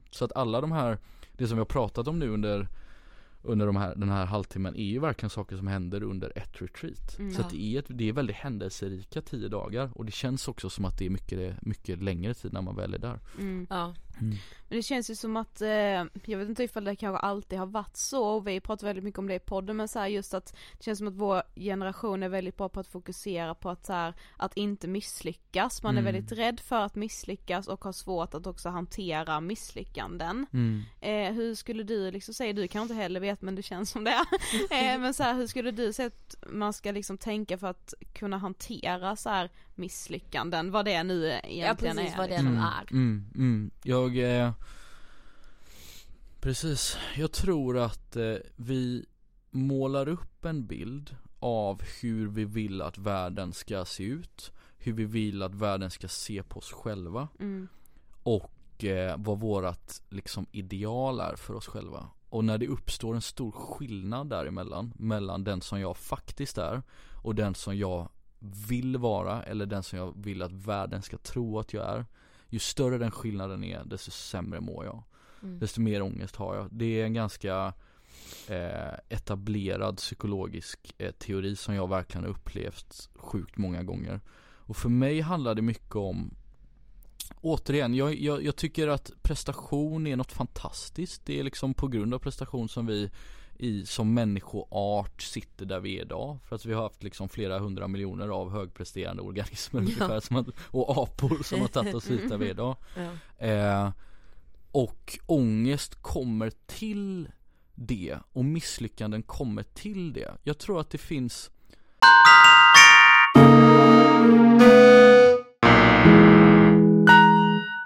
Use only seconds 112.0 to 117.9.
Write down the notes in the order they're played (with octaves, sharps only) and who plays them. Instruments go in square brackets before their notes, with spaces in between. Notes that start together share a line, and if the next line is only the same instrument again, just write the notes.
[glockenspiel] A#5 C6 F#6 G6
D#6 F6 B6 F7
F7
C#6 A6 A#6 C#7 D7 F7
[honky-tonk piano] C#3 [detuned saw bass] A#3 [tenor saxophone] D#4 [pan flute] A4
[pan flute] A3 [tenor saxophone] B3
[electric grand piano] B1 A#2
[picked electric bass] E3 G#3
[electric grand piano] A#5 F#6